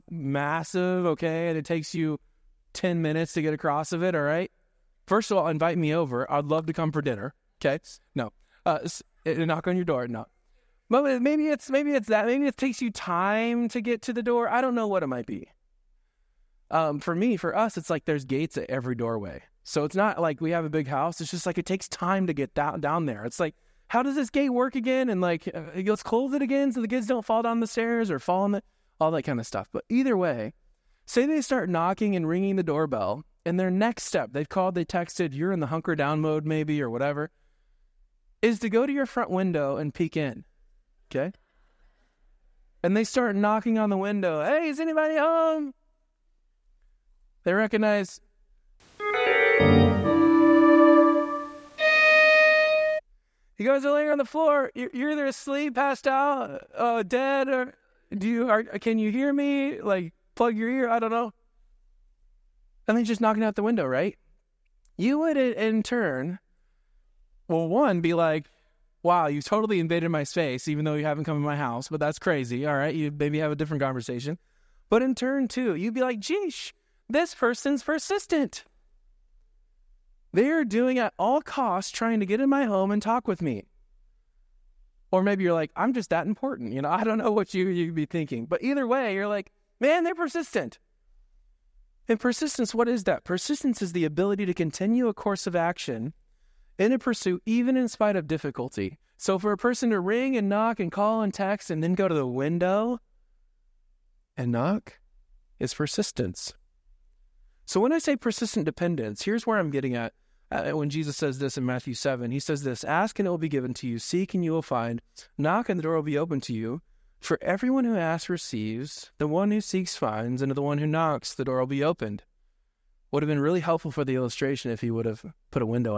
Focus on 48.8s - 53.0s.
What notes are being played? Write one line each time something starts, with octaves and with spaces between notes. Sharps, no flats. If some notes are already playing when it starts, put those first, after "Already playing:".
G#4
A4 B4 F#5
G4 A4 A#4 C#5
F#2 D3 G3 A#3 A#5 D#6
D4 E4 D5
D#5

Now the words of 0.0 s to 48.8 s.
massive, okay, and it takes you 10 minutes to get across of it, all right? First of all, invite me over. I'd love to come for dinner, okay? No. Uh, knock on your door, no. But maybe it's maybe it's that. Maybe it takes you time to get to the door. I don't know what it might be. Um, for me, for us, it's like there's gates at every doorway. So it's not like we have a big house. It's just like it takes time to get down down there. It's like, how does this gate work again? And like, uh, let's close it again so the kids don't fall down the stairs or fall on the all that kind of stuff. But either way, say they start knocking and ringing the doorbell, and their next step, they've called, they texted, you're in the hunker down mode maybe or whatever, is to go to your front window and peek in. Okay. And they start knocking on the window. Hey, is anybody home? They recognize